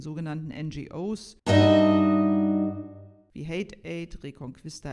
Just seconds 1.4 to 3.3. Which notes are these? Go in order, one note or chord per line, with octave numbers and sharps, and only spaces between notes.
G2 D#4 F#4 D#5 E5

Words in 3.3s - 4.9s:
wie Hate Aid, Reconquista